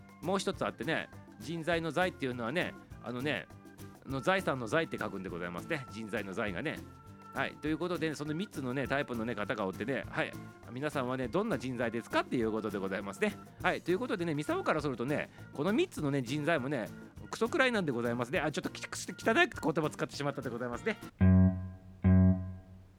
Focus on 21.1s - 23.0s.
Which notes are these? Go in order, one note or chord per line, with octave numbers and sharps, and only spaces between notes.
F#2
F#2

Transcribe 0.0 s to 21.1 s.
もう一つあってね人材の財っていうのはねあのねの財産の財って書くんでございますね人材の財がね はい、ということで、ね、その3つの、ね、タイプの、ね、方がおってね、はい、皆さんはね、どんな人材ですかっていうことでございますね。はい、ということでね、ミサオからするとね、この3つの、ね、人材もね、クソくらいなんでございますね。あ、ちょっと汚い言葉使ってしまったでございますね。